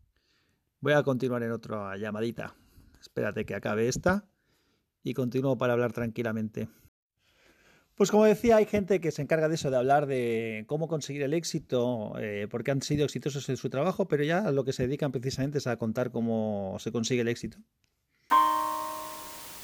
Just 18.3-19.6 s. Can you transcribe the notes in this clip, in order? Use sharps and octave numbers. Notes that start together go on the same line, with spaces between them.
D#4 D5 C6 C#6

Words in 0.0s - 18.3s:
Voy a continuar en otra llamadita. Espérate que acabe esta y continúo para hablar tranquilamente. Pues como decía, hay gente que se encarga de eso, de hablar de cómo conseguir el éxito, eh, porque han sido exitosos en su trabajo, pero ya lo que se dedican precisamente es a contar cómo se consigue el éxito.